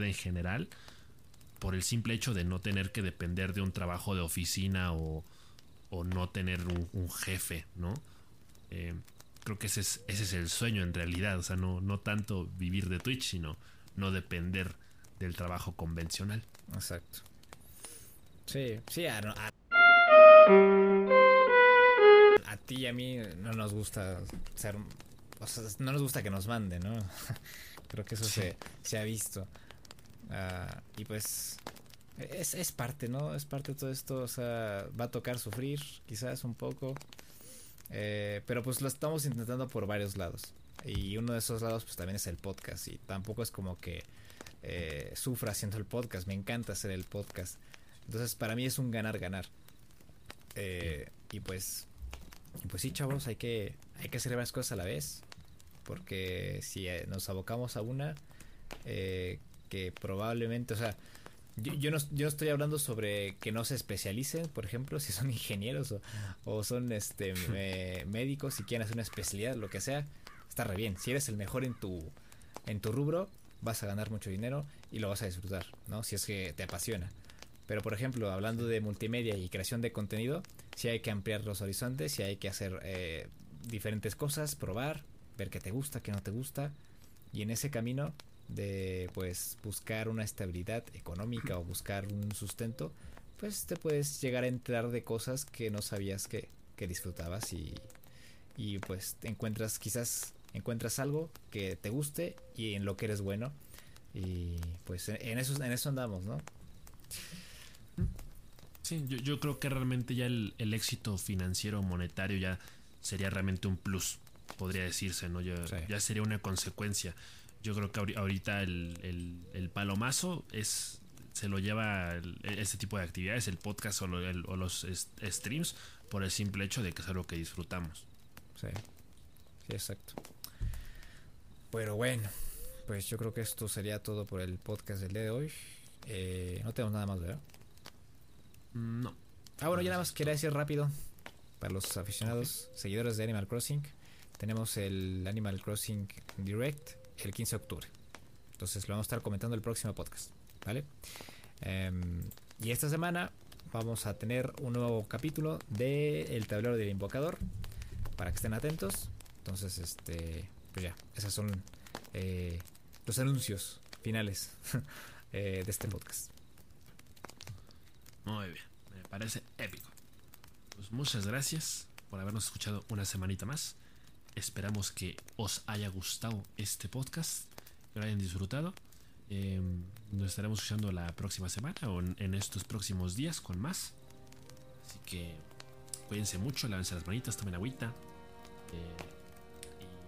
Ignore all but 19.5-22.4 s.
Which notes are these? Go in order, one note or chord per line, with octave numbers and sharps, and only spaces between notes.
F5
D#5
G3
C5
B4
G#4